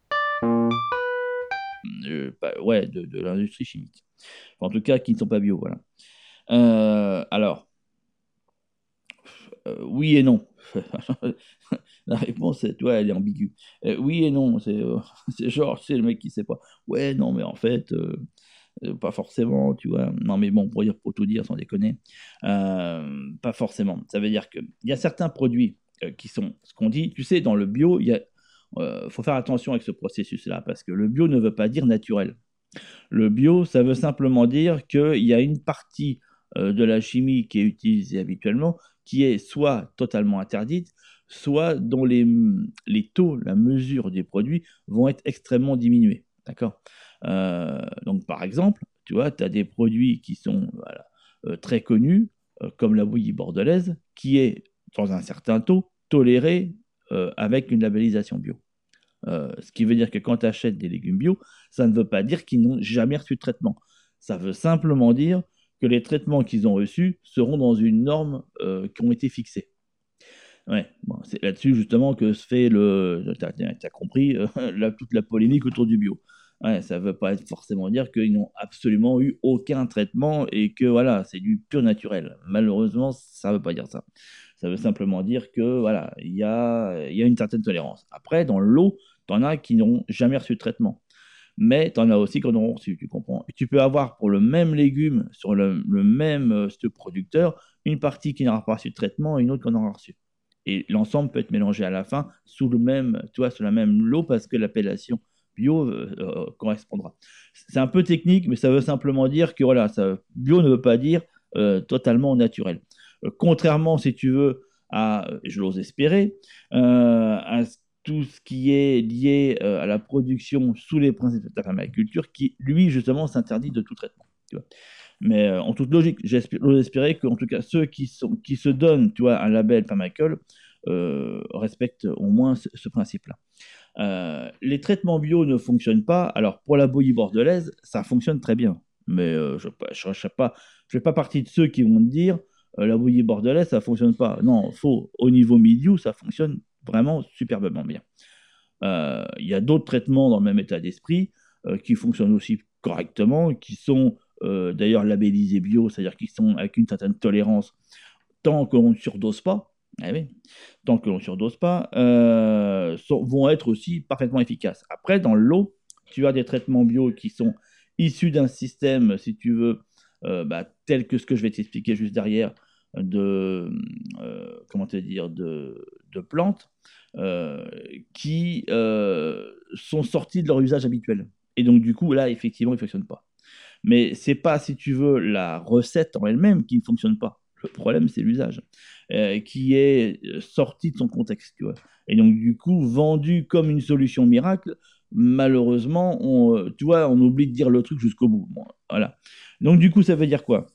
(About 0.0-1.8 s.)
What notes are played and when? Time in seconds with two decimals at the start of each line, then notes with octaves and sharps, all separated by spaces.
0.11 D5
0.42 A#2
0.71 D6
0.92 B4
1.51 G5